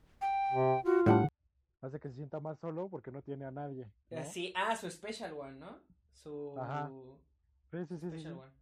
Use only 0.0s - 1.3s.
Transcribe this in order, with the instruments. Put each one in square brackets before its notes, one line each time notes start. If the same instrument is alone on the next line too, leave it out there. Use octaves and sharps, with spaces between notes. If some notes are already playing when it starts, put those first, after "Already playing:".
[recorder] G5
[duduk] C3
[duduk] F4 [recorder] F#4
[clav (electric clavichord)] A2 G3 D4 [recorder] F#5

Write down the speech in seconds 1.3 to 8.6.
hace que se sienta más solo porque no tiene a nadie. Eh, sí, ah, su special one, ¿no? Su Ajá. Sí, sí, sí, special One.